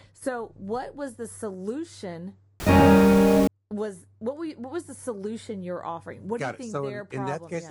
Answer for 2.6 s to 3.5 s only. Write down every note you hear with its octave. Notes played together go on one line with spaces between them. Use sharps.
G3 C#4 A#4 D#5